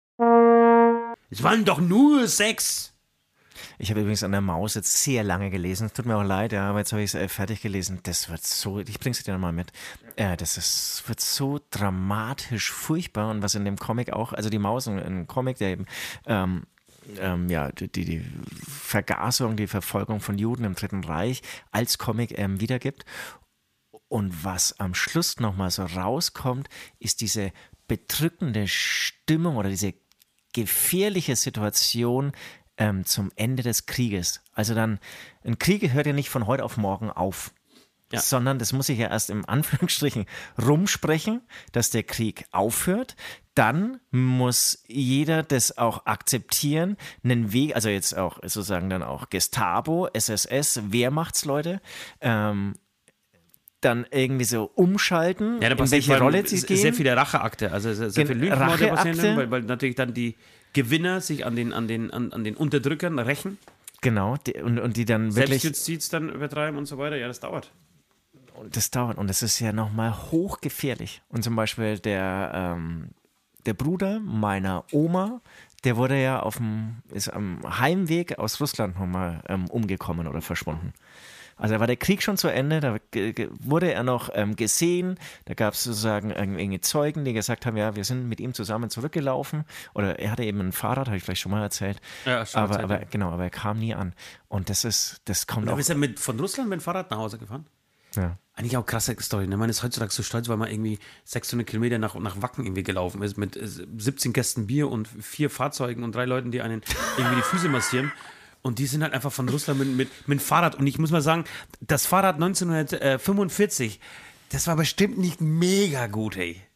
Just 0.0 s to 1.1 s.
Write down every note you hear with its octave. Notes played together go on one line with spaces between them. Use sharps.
A#3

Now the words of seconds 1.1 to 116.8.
Es waren doch nur sechs. Ich habe übrigens an der Maus jetzt sehr lange gelesen. Tut mir auch leid, ja, aber jetzt habe ich es äh, fertig gelesen. Das wird so, ich bring's dir mal mit. Äh, das ist, wird so dramatisch furchtbar und was in dem Comic auch, also die Maus, ein, Comic, der eben ähm, ähm, ja, die, die die Vergasung, die Verfolgung von Juden im Dritten Reich als Comic ähm, wiedergibt. Und was am Schluss nochmal so rauskommt, ist diese bedrückende Stimmung oder diese gefährliche Situation ähm, zum Ende des Krieges. Also dann, ein Krieg hört ja nicht von heute auf morgen auf. Ja. Sondern das muss sich ja erst im Anführungsstrichen rumsprechen, dass der Krieg aufhört. Dann muss jeder das auch akzeptieren, einen Weg, also jetzt auch sozusagen dann auch Gestapo, SSS, Wehrmachtsleute, ähm, dann irgendwie so umschalten, Ja, in welche Rolle sie sehr gehen. viele Racheakte, also sehr, sehr viele Lügenmorde passieren, weil, weil natürlich dann die Gewinner sich an den, an den, an, an den Unterdrückern rächen, Genau, die, und, und die dann wirklich Selbstjustiz dann übertreiben und so weiter. Ja, das dauert. Und das dauert und das ist ja nochmal hochgefährlich. Und zum Beispiel der, ähm, der Bruder meiner Oma, der wurde ja auf dem, ist am Heimweg aus Russland nochmal ähm, umgekommen oder verschwunden. Also da war der Krieg schon zu Ende, da wurde er noch ähm, gesehen, da gab es sozusagen irgendwie Zeugen, die gesagt haben, ja, wir sind mit ihm zusammen zurückgelaufen oder er hatte eben ein Fahrrad, habe ich vielleicht schon mal erzählt. Ja, schon aber, erzählt, aber ja. genau, aber er kam nie an. Und das ist, das kommt Da auch. bist du mit, von Russland mit dem Fahrrad nach Hause gefahren? Ja. Eigentlich auch krasse Story. Ne? Man ist heutzutage so stolz, weil man irgendwie 600 Kilometer nach, nach Wacken irgendwie gelaufen ist mit äh, 17 Kästen Bier und vier Fahrzeugen und drei Leuten, die einen irgendwie die Füße massieren. Und die sind halt einfach von Russland mit, mit, mit dem Fahrrad. Und ich muss mal sagen, das Fahrrad 1945, das war bestimmt nicht mega gut, ey.